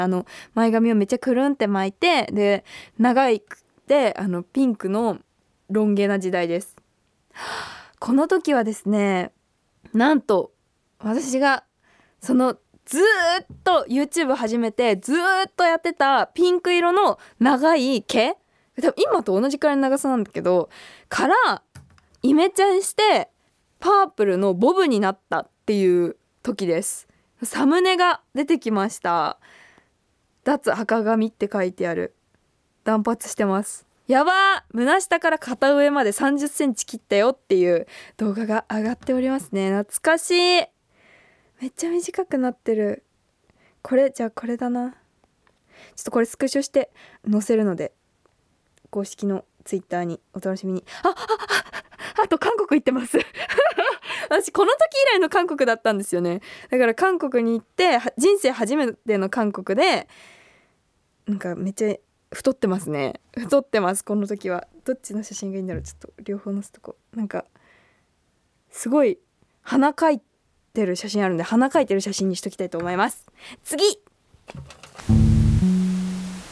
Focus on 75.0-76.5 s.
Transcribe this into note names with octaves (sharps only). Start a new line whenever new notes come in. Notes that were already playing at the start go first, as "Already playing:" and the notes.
G1 D2 A2
F#3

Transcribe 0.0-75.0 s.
あの前髪をめっちゃくるんって巻いてで長いくてあのピンクのロン毛な時代です。この時はですねなんと私が そのずっと YouTube 始めてずっ とやってたピンク色の長い毛。多分今と同じくらいの長さなんだけどからイメチェンしてパープルのボブになったっていう時です。サムネが出てきました。脱赤髪って書いてある。断髪してます。やば胸下から肩上まで30センチ切ったよっていう動画が上がっておりますね。懐かしい。めっちゃ短くなってる。これじゃあこれだな。ちょっとこれスクショして載せるので公式のツイッターにお楽しみに。ああああと韓国行ってます。私この時以来の韓国だったんですよね。だから韓国に行って人生初めての韓国でなんかめっちゃ太ってますね。太ってますこの時は。どっちの写真がいいんだろう。ちょっと両方載せとこう。なんかすごい鼻かいてる写真あるんで鼻かいてる写真にしときたいと思います。次!